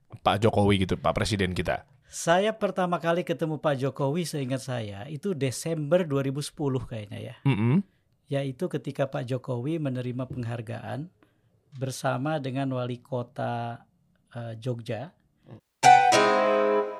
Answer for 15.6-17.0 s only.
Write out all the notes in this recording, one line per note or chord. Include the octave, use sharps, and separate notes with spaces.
B4 F#5 G5 A5
G#3 C4 D#4 E4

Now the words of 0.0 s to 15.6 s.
Pak Jokowi gitu, Pak Presiden kita? Saya pertama kali ketemu Pak Jokowi seingat saya itu Desember 2010 kayaknya ya. Mm-mm. Yaitu ketika Pak Jokowi menerima penghargaan bersama dengan wali kota eh, Jogja,